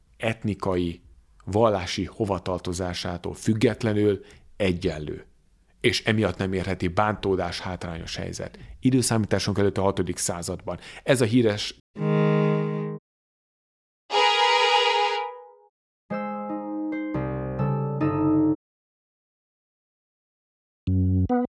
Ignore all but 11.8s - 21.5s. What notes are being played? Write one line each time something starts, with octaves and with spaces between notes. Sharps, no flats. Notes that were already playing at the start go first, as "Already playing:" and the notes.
D#3 G#3
G#4 A#4 B4
G#3 C5 E6
D#4
C5
C2
C#3 G3 A4 E6
G1 D#4 A4 D#6 E6
F#2
B3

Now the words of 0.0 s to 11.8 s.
etnikai, vallási hovatartozásától függetlenül egyenlő. és emiatt nem érheti bántódás hátrányos helyzet. Időszámításunk előtt a 6. században. Ez a híres